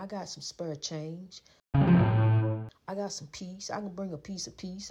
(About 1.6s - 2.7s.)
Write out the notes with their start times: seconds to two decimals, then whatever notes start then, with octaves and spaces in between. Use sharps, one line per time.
1.75 C#3
1.81 G3
1.87 F3
1.94 C3
2.00 A2